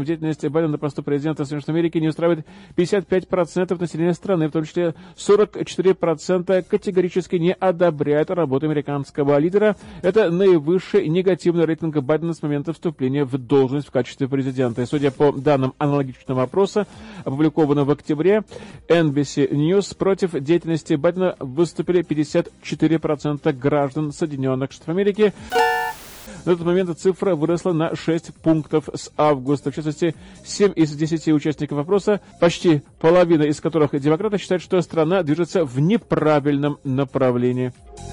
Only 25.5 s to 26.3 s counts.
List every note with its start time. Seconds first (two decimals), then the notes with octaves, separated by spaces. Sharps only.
25.52 F#5
25.55 A#4
25.58 A5